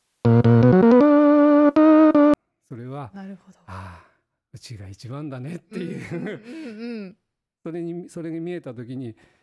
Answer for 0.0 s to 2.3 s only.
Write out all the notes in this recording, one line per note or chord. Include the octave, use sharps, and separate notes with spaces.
A#2
A#2
B2
F#3
A#3
B3
D4
D#4
D4